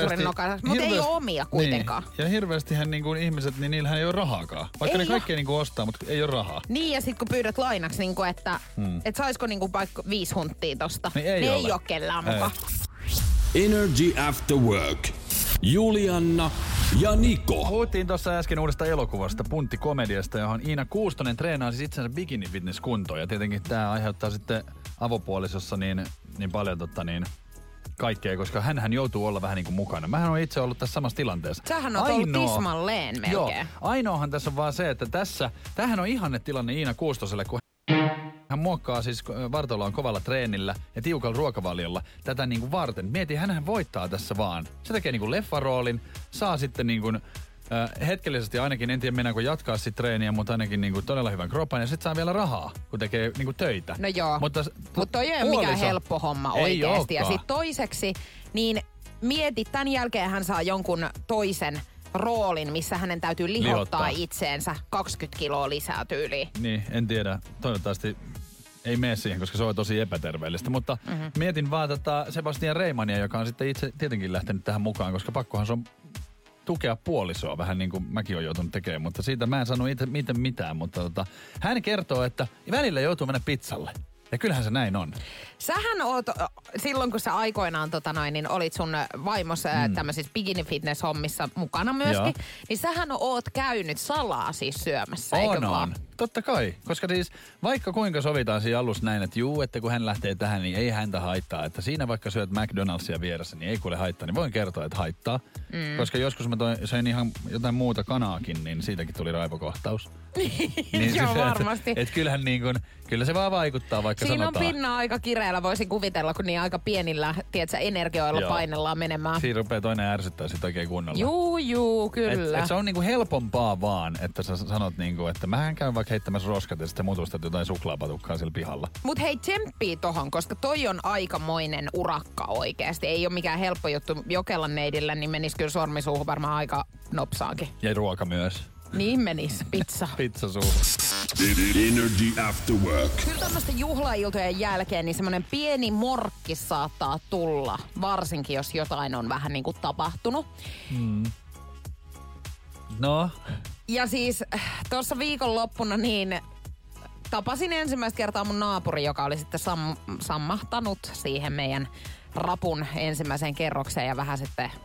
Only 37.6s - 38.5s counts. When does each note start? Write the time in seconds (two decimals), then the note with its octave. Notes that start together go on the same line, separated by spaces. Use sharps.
37.89 D#3